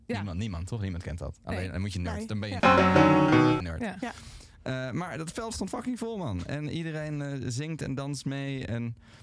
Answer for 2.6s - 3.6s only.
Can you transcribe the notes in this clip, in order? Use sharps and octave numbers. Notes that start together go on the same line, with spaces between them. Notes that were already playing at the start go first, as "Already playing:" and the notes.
F#2 C4 F#4 E6
F#2 F#3
D3 D#3 F#3 C#4
B2 D#3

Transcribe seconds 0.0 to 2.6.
Ja. Niemand, niemand toch? Niemand kent dat. Alleen dan moet je nerd, Nee. dan ben je Ja.